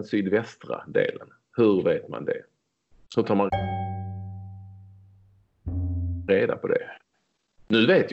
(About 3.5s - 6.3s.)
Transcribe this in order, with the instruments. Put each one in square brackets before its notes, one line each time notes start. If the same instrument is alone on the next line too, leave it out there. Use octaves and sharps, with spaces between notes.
[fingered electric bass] G2 F#3 [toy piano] D5 G5
[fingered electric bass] F2 C4 C#4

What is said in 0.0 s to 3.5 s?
sydvästra delen? Hur vet man det? Så tar man